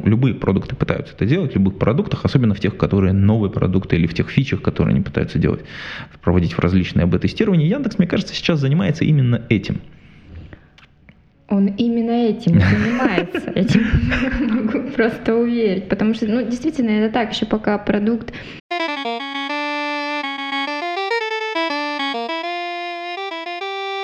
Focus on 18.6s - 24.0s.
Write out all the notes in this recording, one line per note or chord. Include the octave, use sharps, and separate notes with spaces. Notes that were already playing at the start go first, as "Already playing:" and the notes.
F4
E4
D4
C#4
A#3
C#4
C#4
D4
C#4
C#4
C#4
D4
F4
G4
A#4
A4
A4
A4
E4
D4
C#4
A#3
E4
F4
G4
E4
F4
G4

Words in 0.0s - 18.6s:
любые продукты пытаются это делать, в любых продуктах, особенно в тех, которые новые продукты или в тех фичах, которые они пытаются делать, проводить в различные АБ-тестирования. Яндекс, мне кажется, сейчас занимается именно этим. Он именно этим занимается. Тебе могу просто уверить. Потому что, ну, действительно, это так, еще пока продукт